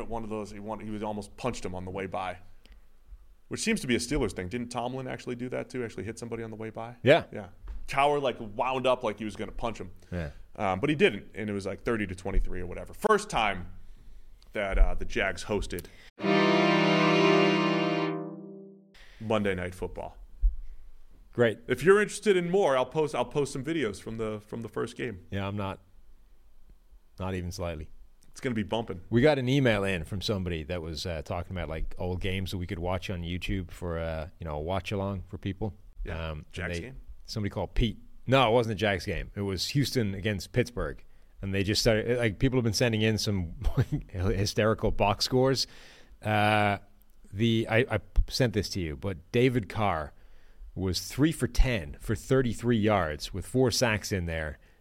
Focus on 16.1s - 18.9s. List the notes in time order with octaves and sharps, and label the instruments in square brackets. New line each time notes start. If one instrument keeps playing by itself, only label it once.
[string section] E3 G3 D#4 F4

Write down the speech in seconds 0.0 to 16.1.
it one of those. He wanted, he was almost punched him on the way by, which seems to be a Steelers thing. Didn't Tomlin actually do that too? Actually hit somebody on the way by? Yeah. yeah. Cowher like wound up like he was going to punch him, Yeah. um, but he didn't, and it was like thirty to twenty three or whatever. First time that uh, the Jags hosted